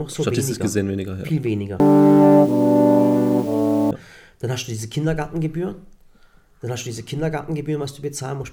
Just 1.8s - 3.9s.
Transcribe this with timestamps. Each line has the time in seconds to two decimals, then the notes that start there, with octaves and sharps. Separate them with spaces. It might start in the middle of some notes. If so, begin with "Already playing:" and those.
Already playing: D3 G3 D4
2.47 B2 G3 D4
3.42 A2 A3 D4